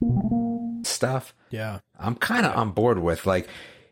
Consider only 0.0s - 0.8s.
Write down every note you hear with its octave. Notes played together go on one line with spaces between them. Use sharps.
A#3
B2
G3
A3
A#3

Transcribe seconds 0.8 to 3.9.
stuff. Yeah. I'm kind of on board with like,